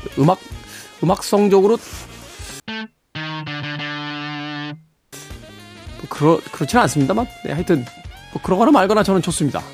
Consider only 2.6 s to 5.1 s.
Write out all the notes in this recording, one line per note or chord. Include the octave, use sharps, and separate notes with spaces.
A3
D#3
D3
D3
D3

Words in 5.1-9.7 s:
뭐 그러 그렇지는 않습니다만 네, 하여튼 뭐 그러거나 말거나 저는 좋습니다.